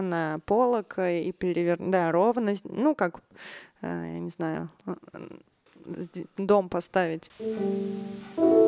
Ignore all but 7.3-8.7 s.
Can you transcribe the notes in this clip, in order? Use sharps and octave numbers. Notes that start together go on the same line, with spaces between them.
A3
G3
E4
F#4
A4